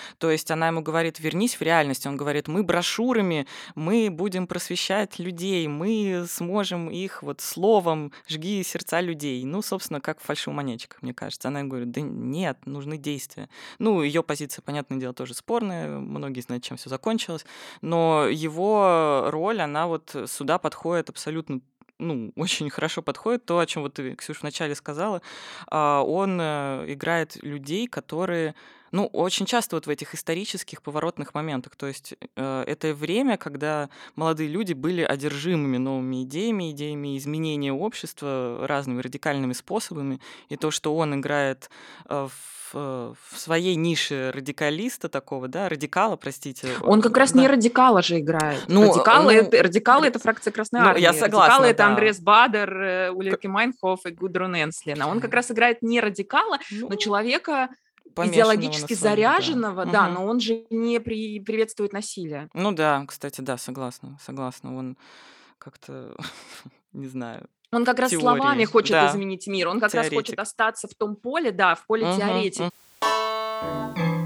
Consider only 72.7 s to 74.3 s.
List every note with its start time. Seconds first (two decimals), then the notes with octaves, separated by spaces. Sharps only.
73.02 A3 A5 B5 C#6
73.62 G1 E2
73.96 G2 E3 F3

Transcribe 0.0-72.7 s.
То есть она ему говорит, вернись в реальность. Он говорит, мы брошюрами, мы будем просвещать людей, мы сможем их вот словом жги сердца людей. Ну, собственно, как в фальшивомонетчиках, мне кажется. Она ему говорит, да нет, нужны действия. Ну, ее позиция, понятное дело, тоже спорная, многие знают, чем все закончилось, но его роль, она вот сюда подходит абсолютно ну, очень хорошо подходит то, о чем вот ты, Ксюша, вначале сказала. А, Он э, играет людей, которые ну, очень часто вот в этих исторических поворотных моментах. То есть э, это время, когда молодые люди были одержимыми новыми идеями, идеями изменения общества разными радикальными способами. И то, что он играет э, в, э, в своей нише радикалиста такого, да, радикала, простите. Он как раз да. не радикала же играет. Ну, радикалы, ну, это, радикалы это фракция Красной ну, Армии. я согласна, радикалы это да. Андрес Бадер, Ульрike Майнхоф и Гудрун Энслин. А он как раз играет не радикала, но Ну, человека помешанного идеологически да. заряженного, да, Мгм. но он же не при- приветствует насилие. Ну да, кстати, да, согласна, согласна. Он как-то, не знаю. Он как раз Теории, словами хочет да. изменить мир, он как раз хочет Теоретик. остаться в том поле, да, в поле Мгм, теоретика.